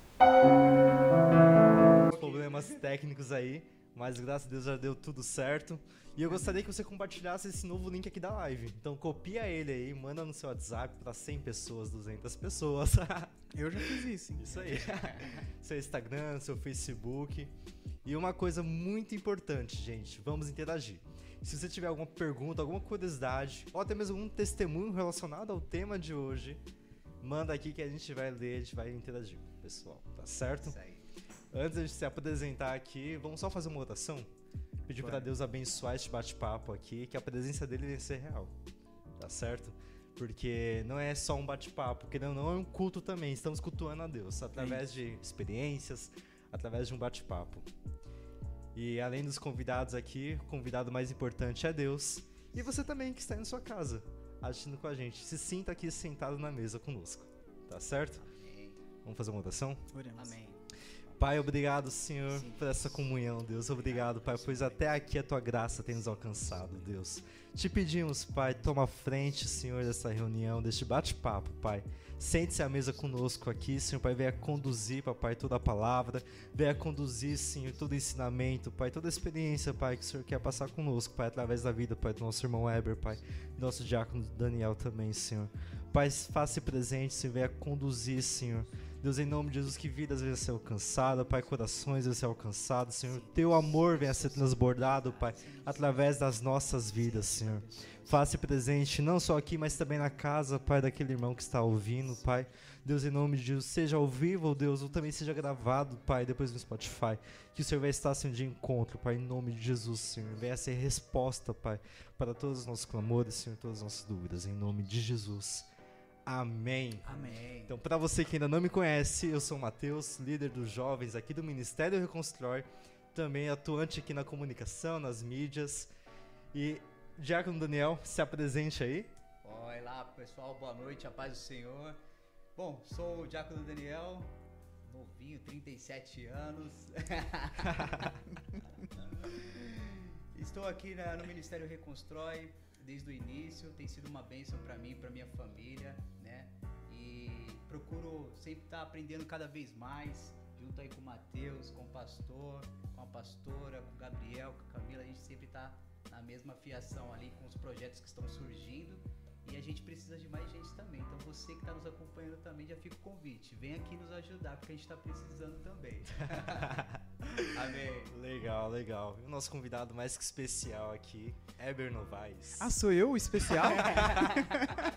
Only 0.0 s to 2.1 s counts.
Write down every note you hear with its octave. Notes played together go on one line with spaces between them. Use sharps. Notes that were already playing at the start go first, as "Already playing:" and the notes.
C4 F#5
C#3
C4
C4
E3
E3
A3
E3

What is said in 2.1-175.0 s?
uns problemas técnicos aí, mas graças a Deus já deu tudo certo. E eu gostaria que você compartilhasse esse novo link aqui da live. Então copia ele aí, manda no seu WhatsApp para 100 pessoas, 200 pessoas. eu já fiz isso. Hein? Isso aí. seu Instagram, seu Facebook. E uma coisa muito importante, gente, vamos interagir. Se você tiver alguma pergunta, alguma curiosidade, ou até mesmo um testemunho relacionado ao tema de hoje, manda aqui que a gente vai ler, a gente vai interagir com o pessoal, tá certo? Isso aí. Antes de se apresentar aqui, vamos só fazer uma oração? Pedir para Deus abençoar este bate-papo aqui, que a presença dele deve ser real. Tá certo? Porque não é só um bate-papo, que não é um culto também. Estamos cultuando a Deus através de experiências, através de um bate-papo. E além dos convidados aqui, o convidado mais importante é Deus. E você também que está aí na sua casa, assistindo com a gente. Se sinta aqui sentado na mesa conosco. Tá certo? Amém. Vamos fazer uma oração? Oremos. Amém. Pai, obrigado, Senhor, por essa comunhão, Deus. Obrigado, Pai, pois até aqui a tua graça tem nos alcançado, Deus. Te pedimos, Pai, toma frente, Senhor, dessa reunião, deste bate-papo, Pai. Sente-se à mesa conosco aqui, Senhor, Pai. Venha conduzir, Pai, toda a palavra. Venha conduzir, Senhor, todo ensinamento, Pai, toda a experiência, Pai, que o Senhor quer passar conosco, Pai, através da vida, Pai, do nosso irmão Weber, Pai, do nosso diácono Daniel também, Senhor. Pai, faça presente, Senhor, venha conduzir, Senhor Deus, em nome de Jesus, que vidas venham a ser alcançadas, Pai, corações venham a ser alcançados, Senhor. Teu amor venha a ser transbordado, Pai, através das nossas vidas, Senhor. Faça presente não só aqui, mas também na casa, Pai, daquele irmão que está ouvindo, Pai. Deus, em nome de Jesus, seja ao vivo, Deus, ou também seja gravado, Pai, depois no Spotify. Que o Senhor vai estar sendo de encontro, Pai, em nome de Jesus, Senhor. Venha ser resposta, Pai, para todos os nossos clamores, Senhor, todas as nossas dúvidas, em nome de Jesus. Amém. Amém. Então, para você que ainda não me conhece, eu sou o Matheus, líder dos jovens aqui do Ministério Reconstrói, também atuante aqui na comunicação, nas mídias. E Diácono Daniel, se apresente aí. Oi lá, pessoal, boa noite, a paz do Senhor. Bom, sou o Diácono Daniel, novinho, 37 anos. Estou aqui na, no Ministério Reconstrói desde o início, tem sido uma bênção para mim, para minha família, né? E procuro sempre estar tá aprendendo cada vez mais, junto aí com o Matheus, com o pastor, com a pastora, com o Gabriel, com a Camila, a gente sempre está na mesma fiação ali com os projetos que estão surgindo e a gente precisa de mais gente também. Então você que está nos acompanhando também já fica o convite. Vem aqui nos ajudar, porque a gente está precisando também. Amém. Legal, legal. E o nosso convidado mais que especial aqui, Eber Novaes. Ah, sou eu o especial?